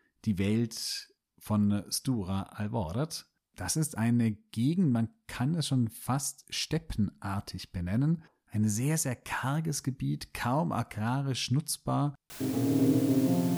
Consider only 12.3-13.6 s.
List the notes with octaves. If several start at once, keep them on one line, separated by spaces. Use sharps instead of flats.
G#2 C3
A#2 C#3
C3 D#3
C3 D#3
C3 D#3
C3 D#3
C#3 F3